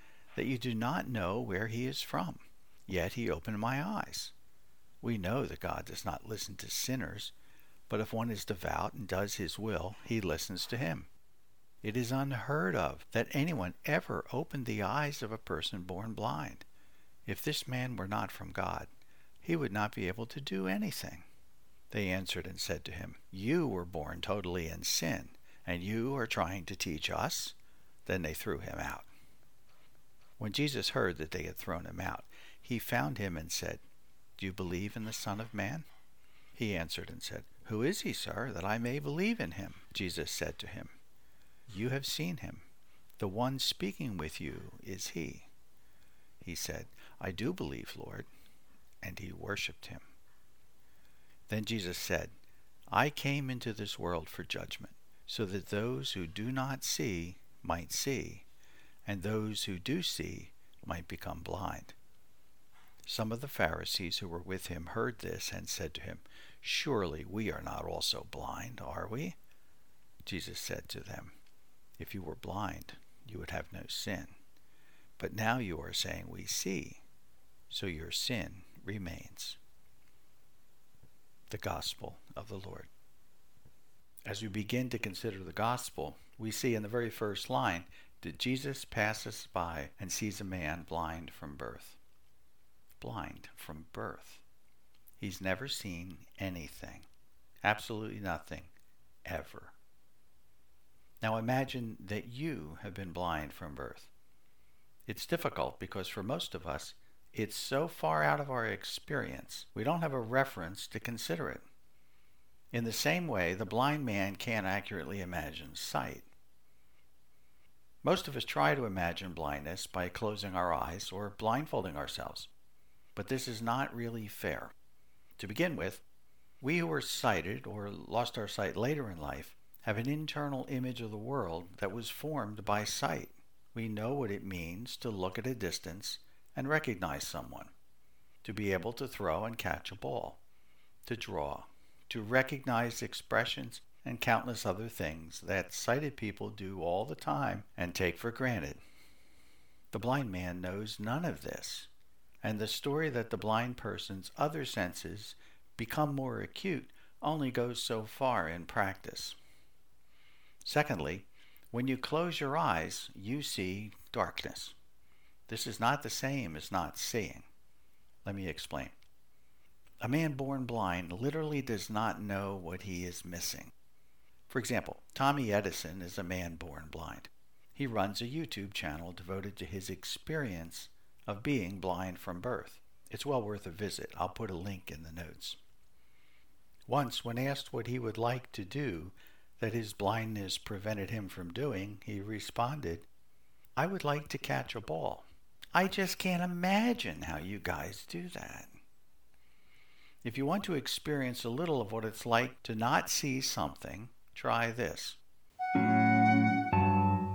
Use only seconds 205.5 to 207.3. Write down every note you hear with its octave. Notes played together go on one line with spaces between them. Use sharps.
F#5
A2 F#3 C#4
G2 F#3 A5